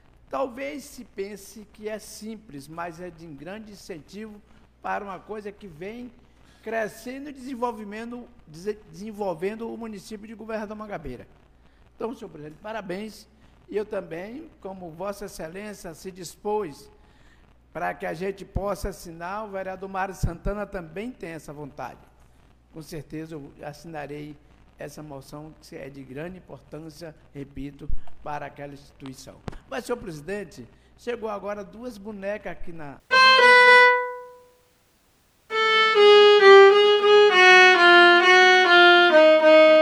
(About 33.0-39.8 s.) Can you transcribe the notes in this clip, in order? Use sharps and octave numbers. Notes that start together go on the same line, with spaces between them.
C5
B4
A4
G#4
G4
G#4
G#4
F#4
F4
F#4
F4
D#4
D#4